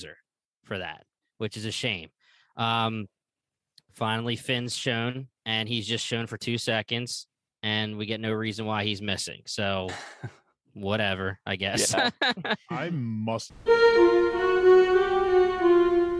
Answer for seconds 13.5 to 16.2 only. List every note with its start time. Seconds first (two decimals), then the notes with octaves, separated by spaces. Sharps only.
13.68 A#4
14.00 F4
14.33 F#4
14.64 F#4
14.97 G4
15.29 F#4
15.62 F4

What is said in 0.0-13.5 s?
her for that which is a shame. Um finally finn's shown and he's just shown for two seconds and we get no reason why he's missing so whatever i guess Yeah. I must